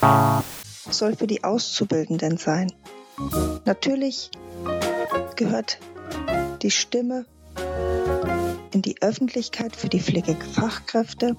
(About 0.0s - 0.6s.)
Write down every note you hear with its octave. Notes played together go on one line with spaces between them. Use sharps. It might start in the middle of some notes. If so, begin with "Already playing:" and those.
A2 C#3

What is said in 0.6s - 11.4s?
soll für die Auszubildenden sein. Natürlich gehört die Stimme in die Öffentlichkeit für die Pflegefachkräfte